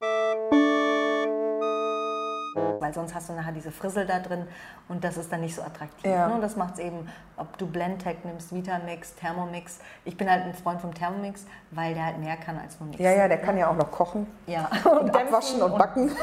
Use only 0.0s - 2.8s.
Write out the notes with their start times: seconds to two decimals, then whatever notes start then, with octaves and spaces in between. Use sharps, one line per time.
0.02 A3 E5 D6
0.52 D4 D5 C#6 D6
1.61 D#6
2.55 G#2 E3